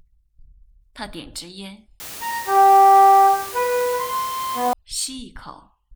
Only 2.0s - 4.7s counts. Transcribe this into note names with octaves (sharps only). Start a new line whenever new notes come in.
A#5
G4
B4
C6
B3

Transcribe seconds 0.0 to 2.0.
他点支烟。